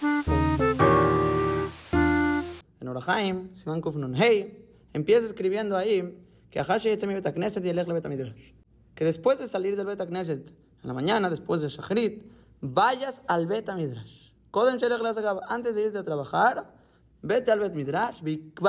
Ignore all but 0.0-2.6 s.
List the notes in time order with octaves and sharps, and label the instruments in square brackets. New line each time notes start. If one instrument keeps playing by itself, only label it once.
[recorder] D4
[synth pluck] D#2 C#3 [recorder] D#4
[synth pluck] C4 [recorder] A4
[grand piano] E2 A#2 D#3 [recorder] G4 [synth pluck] C#5 C#6
[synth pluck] E2 [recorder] D4 [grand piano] F4